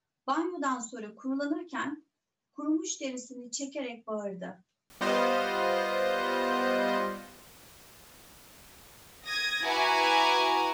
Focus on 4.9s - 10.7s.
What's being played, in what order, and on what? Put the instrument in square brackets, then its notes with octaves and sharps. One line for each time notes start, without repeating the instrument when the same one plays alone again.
[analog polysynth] G3 B3 F4 C5 D#5
[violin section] D#6 G#6 A#6
E4 F#4 B4 G#5 A#5 D6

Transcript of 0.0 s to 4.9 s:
banyodan sonra kurulanırken kurumuş derisini çekerek bağırdı.